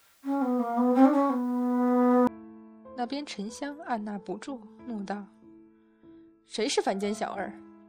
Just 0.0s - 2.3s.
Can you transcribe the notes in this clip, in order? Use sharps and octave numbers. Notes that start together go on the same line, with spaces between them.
C#4
B3
A#3
B3
C4
D4
C#4
B3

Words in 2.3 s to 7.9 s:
那边沉香按捺不住，怒道：“谁是凡间小儿？